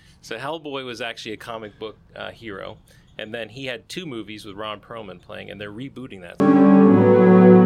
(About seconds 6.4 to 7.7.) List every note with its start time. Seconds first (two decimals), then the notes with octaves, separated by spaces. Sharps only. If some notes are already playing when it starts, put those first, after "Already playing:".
Already playing: D3 G3 C#4
6.90 A2 F#3 B3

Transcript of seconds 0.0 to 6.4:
so Hellboy was actually a comic book uh, hero, and then he had two movies with Ron Perlman playing, and they're rebooting that.